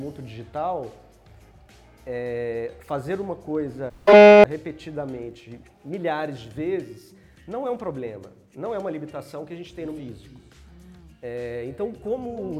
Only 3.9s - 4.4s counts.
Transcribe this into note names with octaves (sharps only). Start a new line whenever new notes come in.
G#3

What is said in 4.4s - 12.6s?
repetidamente milhares de vezes não é um problema, não é uma limitação que a gente tem no físico. É, então, como